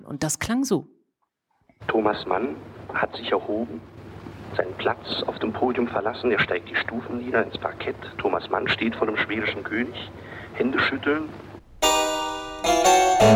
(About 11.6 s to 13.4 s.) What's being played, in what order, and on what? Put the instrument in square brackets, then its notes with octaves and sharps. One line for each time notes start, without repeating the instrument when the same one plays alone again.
[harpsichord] D#4 G4 B4 A#5 D6
E3 E4 F4
F#4 C#5 G5 A5
A2 E3 G#3 A3 C#4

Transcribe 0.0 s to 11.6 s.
Und das klang so. Thomas Mann hat sich erhoben, seinen Platz auf dem Podium verlassen. Er steigt die Stufen nieder ins Parkett. Thomas Mann steht vor dem schwedischen König. Hände schütteln.